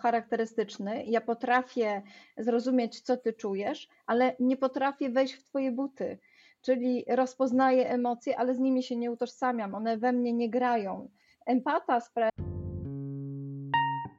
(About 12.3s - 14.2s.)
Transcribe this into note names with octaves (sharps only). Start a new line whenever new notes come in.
G1 F2 F3
C#3
A#5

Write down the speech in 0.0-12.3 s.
charakterystyczny. Ja potrafię zrozumieć, co ty czujesz, ale nie potrafię wejść w twoje buty. Czyli rozpoznaję emocje, ale z nimi się nie utożsamiam, one we mnie nie grają. Empata